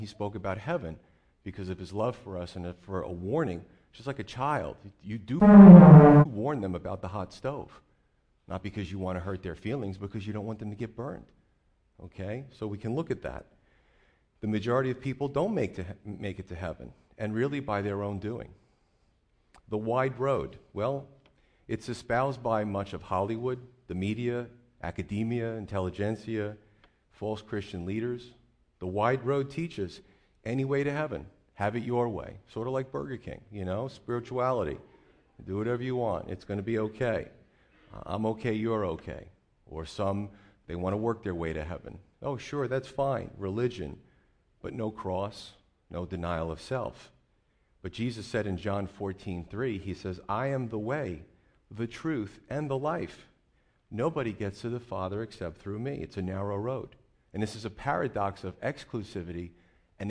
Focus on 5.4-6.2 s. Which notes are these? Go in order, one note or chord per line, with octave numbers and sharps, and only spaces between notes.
G#3
G3
F3
D#3
D3